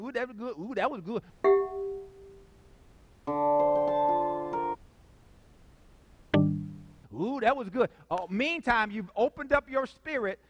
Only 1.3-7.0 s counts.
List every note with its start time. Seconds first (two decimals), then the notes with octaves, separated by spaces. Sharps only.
1.44 G4 E5 F#5
3.27 D3
3.59 C5
3.75 G5
3.87 A5
4.09 F4
4.53 A#4
6.34 G#2 D#3 G3 D4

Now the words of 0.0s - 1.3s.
Ooh, that was good. Ooh, that was good.